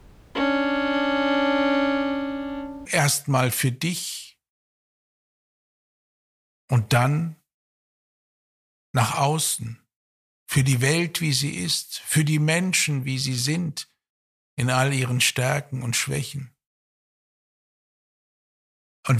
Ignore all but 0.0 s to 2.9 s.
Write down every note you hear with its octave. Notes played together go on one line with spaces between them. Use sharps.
C#4 D4